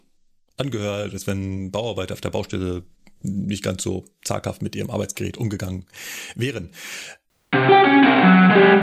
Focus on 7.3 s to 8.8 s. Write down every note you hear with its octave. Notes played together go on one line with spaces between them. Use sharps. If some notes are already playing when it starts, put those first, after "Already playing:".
C3
G4 G5
C#4
C4 A#4
F#3
G#3 G4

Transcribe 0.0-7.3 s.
angehört, als wenn Bauarbeiter auf der Baustelle nicht ganz so zaghaft mit ihrem Arbeitsgerät umgegangen wären